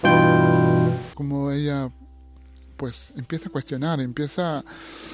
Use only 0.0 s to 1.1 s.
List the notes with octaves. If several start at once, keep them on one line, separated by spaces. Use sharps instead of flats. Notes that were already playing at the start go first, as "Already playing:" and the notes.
G2 B2 E3 F4 G5 G6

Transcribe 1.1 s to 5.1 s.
como ella pues empieza a cuestionar, empieza